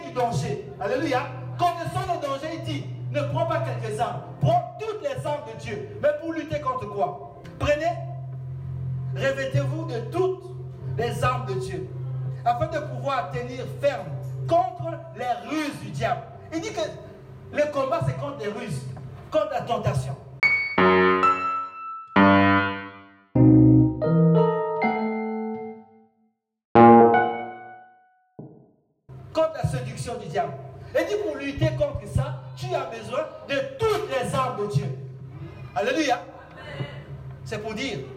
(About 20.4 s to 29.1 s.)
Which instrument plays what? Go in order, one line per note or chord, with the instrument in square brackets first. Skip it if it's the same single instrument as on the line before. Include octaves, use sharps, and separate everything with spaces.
[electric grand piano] C#7
F#2
E6
G2
[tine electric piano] C#2 B2 C4 D#4
E3 A#4 D#5
A4 D#5 A#5
A3 A4 F#5 G5 C7
[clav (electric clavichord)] A#2
F#5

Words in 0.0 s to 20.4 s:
du danger. Alléluia. Connaissant le danger, il dit, ne prends pas quelques armes, prends toutes les armes de Dieu. Mais pour lutter contre quoi? Prenez, revêtez-vous de toutes les armes de Dieu, afin de pouvoir tenir ferme contre les ruses du diable. Il dit que le combat, c'est contre les ruses, contre la tentation,